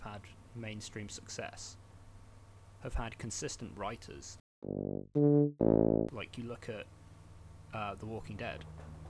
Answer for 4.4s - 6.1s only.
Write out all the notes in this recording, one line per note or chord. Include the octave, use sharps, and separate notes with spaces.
G1
D3
A1